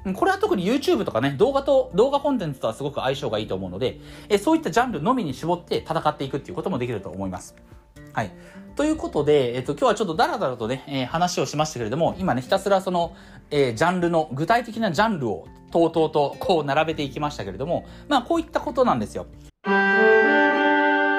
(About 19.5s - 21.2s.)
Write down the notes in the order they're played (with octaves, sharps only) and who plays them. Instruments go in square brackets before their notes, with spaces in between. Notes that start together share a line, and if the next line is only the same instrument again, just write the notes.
[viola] G3 [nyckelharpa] G4
[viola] A3
D4
[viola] D4 [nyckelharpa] G4